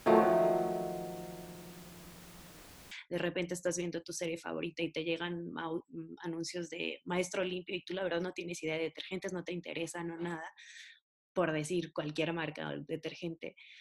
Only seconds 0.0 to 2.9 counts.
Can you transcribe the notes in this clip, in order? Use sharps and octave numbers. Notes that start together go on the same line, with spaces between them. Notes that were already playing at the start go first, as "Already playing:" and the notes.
D#3 F3 F#3 A3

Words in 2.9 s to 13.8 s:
de repente estás viendo tu serie favorita y te llegan mm, anuncios de maestro limpio y tú la verdad no tienes idea de detergentes, no te interesan o nada, por decir cualquier marca detergente.